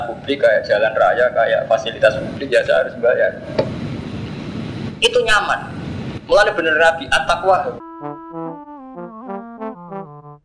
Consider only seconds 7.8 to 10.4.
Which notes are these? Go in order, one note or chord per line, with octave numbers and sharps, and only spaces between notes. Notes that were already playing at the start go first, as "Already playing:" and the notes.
Already playing: E4
D3
E3 E4
C4
D4
D4
C4
F3 A#3
A3
C4
G3 A#3
A3 C4
F3
E3 G3
D3
D3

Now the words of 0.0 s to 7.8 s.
publik kayak jalan raya kayak fasilitas publik ya saya harus bayar. Itu nyaman. Mulai bener nabi at-taqwa